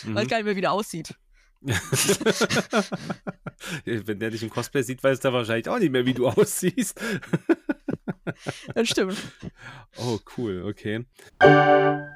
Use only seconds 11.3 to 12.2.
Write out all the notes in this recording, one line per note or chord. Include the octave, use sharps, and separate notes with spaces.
D3 G4 D5 F#5 G6